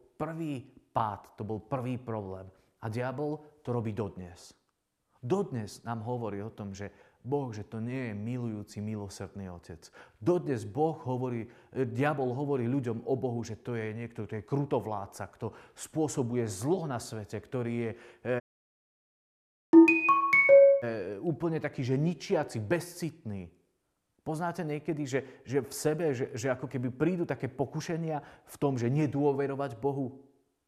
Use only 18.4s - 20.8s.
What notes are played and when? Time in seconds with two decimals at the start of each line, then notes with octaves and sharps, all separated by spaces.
19.73 E4
19.88 D#7
20.09 C#6
20.33 C#7
20.49 C#5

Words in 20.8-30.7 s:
úplne taký, že ničiaci, bezcitný. Poznáte niekedy, že, že v sebe, že, že ako keby prídu také pokušenia v tom, že nedôverovať Bohu?